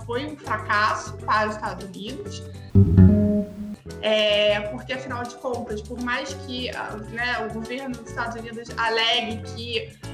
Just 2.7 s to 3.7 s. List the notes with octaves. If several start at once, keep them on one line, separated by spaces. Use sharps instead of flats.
G2
E2
F#2
G#3